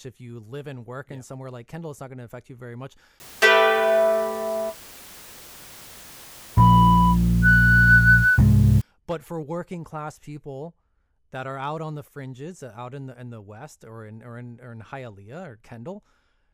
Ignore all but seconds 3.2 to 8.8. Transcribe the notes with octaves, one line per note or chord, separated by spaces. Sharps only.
A3 G4 B4
A#1 A#2 F3 B5
F#6
C2 G#2 G#3